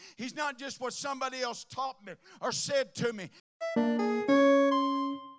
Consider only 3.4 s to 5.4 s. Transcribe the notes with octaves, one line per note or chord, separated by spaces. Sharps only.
E5
A#3 D4
G#4
C#4 C#5
C6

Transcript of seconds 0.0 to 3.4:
He's not just what somebody else taught me or said to me.